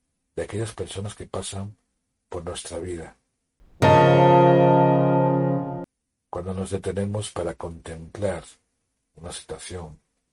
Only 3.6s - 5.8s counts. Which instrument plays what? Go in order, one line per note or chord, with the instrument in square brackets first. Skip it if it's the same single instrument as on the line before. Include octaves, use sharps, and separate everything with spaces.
[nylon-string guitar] C#3 [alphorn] F3 [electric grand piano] A#4 D#5 A5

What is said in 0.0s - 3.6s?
de aquellas personas que pasan por nuestra vida.